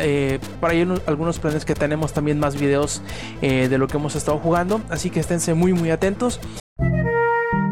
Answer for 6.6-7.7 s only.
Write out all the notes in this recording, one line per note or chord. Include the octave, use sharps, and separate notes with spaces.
C2 C3 F3 E5
D#5
A#4
D#3 G3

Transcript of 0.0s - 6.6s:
Eh, para hay algunos planes que tenemos también más videos eh, de lo que hemos estado jugando. Así que esténse muy muy atentos.